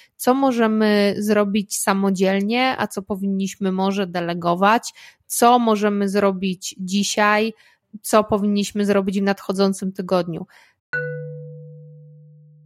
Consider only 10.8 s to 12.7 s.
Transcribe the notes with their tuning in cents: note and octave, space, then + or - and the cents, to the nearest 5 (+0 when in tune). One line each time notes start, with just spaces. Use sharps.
D3 +40 B4 +0